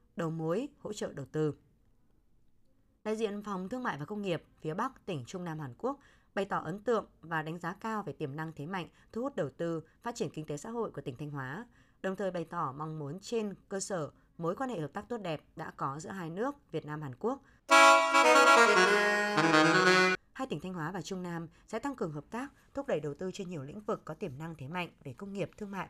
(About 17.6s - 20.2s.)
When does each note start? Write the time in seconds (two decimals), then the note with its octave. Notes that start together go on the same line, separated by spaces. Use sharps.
17.71 C#4 E4
18.13 C#4 E4
18.23 B3 D#4
18.35 C#4
18.45 C#4 E4
18.57 A#3
18.67 G#3
18.76 F#3
18.86 G#3
19.37 D#3
19.41 E3
19.52 D#3
19.63 E3
19.73 F#3
19.85 F#3